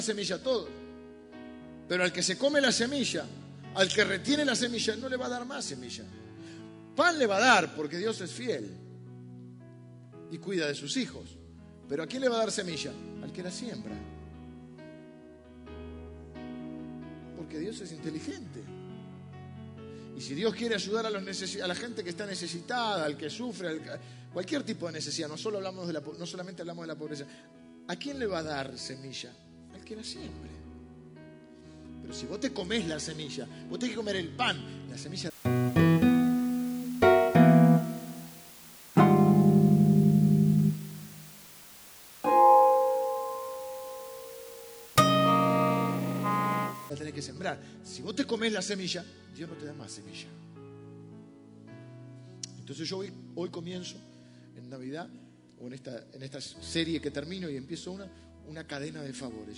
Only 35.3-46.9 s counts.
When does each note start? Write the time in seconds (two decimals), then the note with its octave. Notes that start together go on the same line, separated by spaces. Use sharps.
35.45 B2
35.76 E3 B4
36.02 B3
37.02 F#4 A#4 E5 F#5
37.35 E3 A#3 B3
38.97 D#2 G#2 G3 F4 F#5 C6
42.24 A#4 C5 G#5
44.98 C3 F#3 C#4 D#5
45.26 A#3
46.24 G#3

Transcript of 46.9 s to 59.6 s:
la tenés que sembrar. Si vos te comés la semilla, Dios no te da más semilla. Entonces yo hoy, comienzo en Navidad o en esta, en esta serie que termino y empiezo una, una cadena de favores.